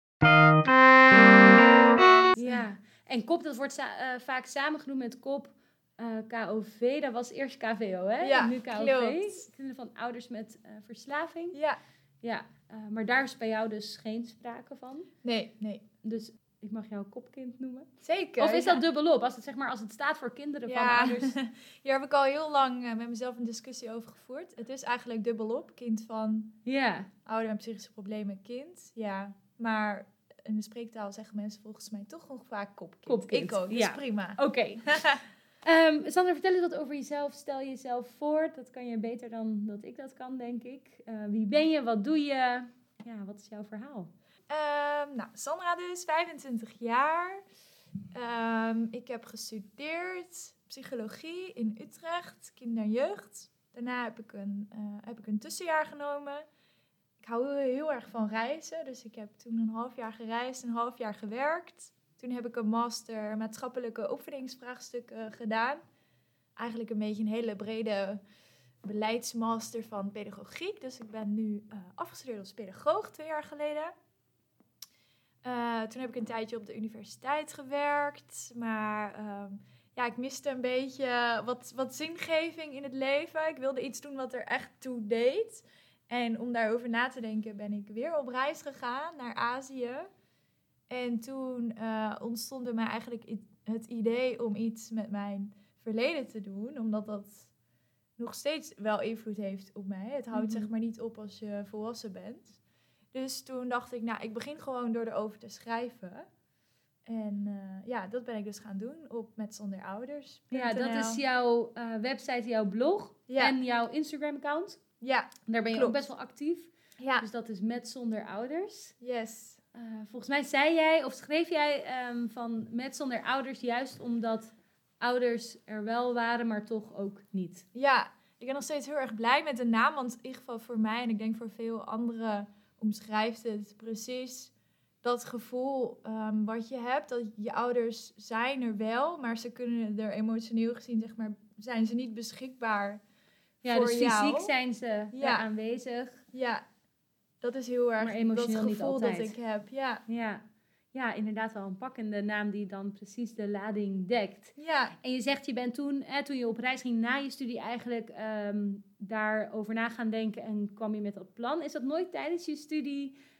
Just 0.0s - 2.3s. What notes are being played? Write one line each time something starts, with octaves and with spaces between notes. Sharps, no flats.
D#3 D#5 F5
C4 C5
G3 A#3
B4 D5 A#5
F#4 E5